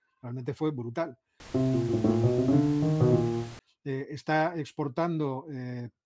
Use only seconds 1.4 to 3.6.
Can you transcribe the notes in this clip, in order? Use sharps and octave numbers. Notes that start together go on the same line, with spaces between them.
C3
A#2
A#2
A2
A2
A#2
B2
C3
C#3
D3
D#3
B2
A#2